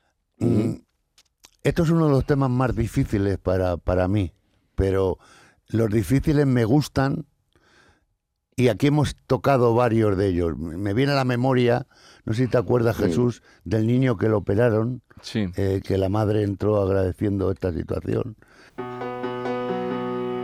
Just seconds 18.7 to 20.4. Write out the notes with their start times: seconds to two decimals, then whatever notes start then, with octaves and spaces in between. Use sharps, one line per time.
18.78 B2
19.01 B3
19.23 B2
19.45 B3
19.69 F#3
19.91 B2